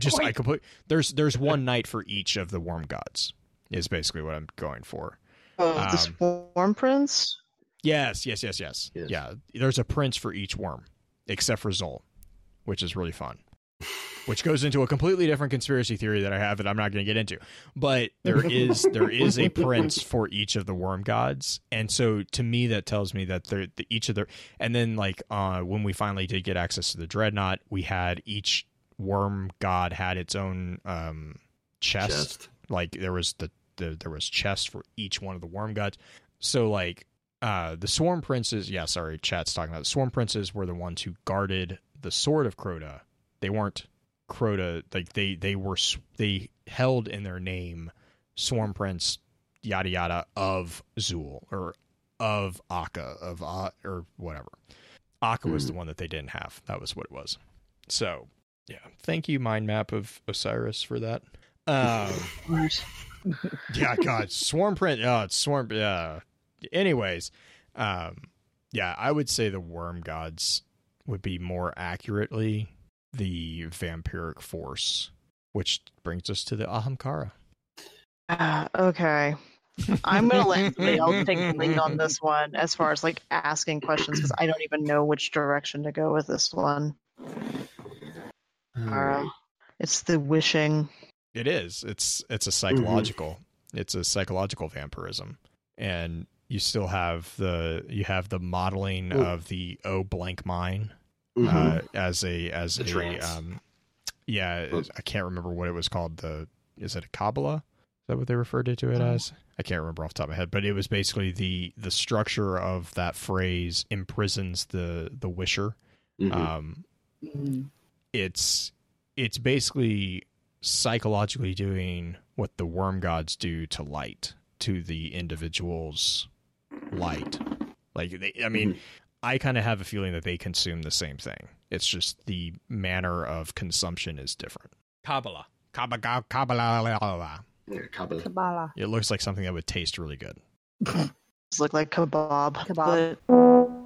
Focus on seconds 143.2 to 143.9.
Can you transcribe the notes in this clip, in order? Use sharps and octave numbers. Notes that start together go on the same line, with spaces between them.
B3